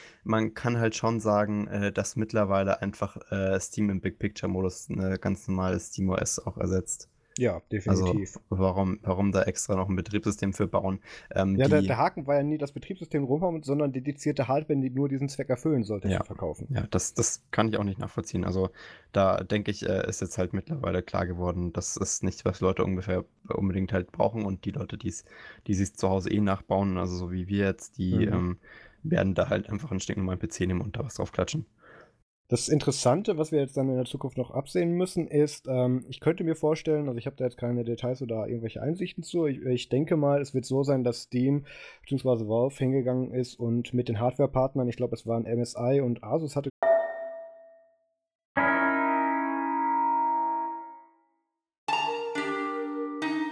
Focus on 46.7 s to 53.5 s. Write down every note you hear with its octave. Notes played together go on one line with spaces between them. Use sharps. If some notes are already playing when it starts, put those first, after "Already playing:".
E5
C#4 D#4 E4 A#4
A5 A#5
A#4
D4 G4
D#4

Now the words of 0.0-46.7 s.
man kann halt schon sagen, äh, dass mittlerweile einfach äh, Steam im Big Picture Modus eine ganz normale SteamOS auch ersetzt. Ja, definitiv. Also warum, warum da extra noch ein Betriebssystem für bauen? Ähm, ja, der, der, Haken war ja nie das Betriebssystem rumhauen, sondern dedizierte Hardware, die nur diesen Zweck erfüllen sollte, ja. zu verkaufen. Ja, das, das kann ich auch nicht nachvollziehen. Also da denke ich, äh, ist jetzt halt mittlerweile klar geworden, das ist nicht, was Leute ungefähr unbedingt halt brauchen und die Leute, die es zu Hause eh nachbauen, also so wie wir jetzt, die mhm. ähm, werden da halt einfach einen stinknormalen PC nehmen und da was drauf klatschen. Das Interessante, was wir jetzt dann in der Zukunft noch absehen müssen, ist, ähm, ich könnte mir vorstellen, also ich habe da jetzt keine Details oder irgendwelche Einsichten zu, ich, ich, denke mal, es wird so sein, dass Steam bzw. Valve hingegangen ist und mit den Hardware-Partnern, ich glaube, es waren MSI und Asus hatte,